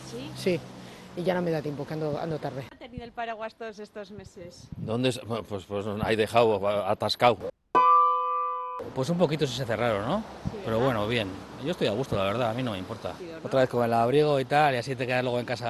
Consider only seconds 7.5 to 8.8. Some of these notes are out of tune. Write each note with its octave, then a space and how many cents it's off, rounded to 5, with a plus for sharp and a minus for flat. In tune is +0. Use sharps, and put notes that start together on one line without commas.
B4 +25 D6 +5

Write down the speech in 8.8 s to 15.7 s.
Pues un poquito se hace raro, ¿no? Pero bueno, bien. Yo estoy a gusto, la verdad, a mí no me importa. Otra vez con el abrigo y tal, y así te quedas luego en casa a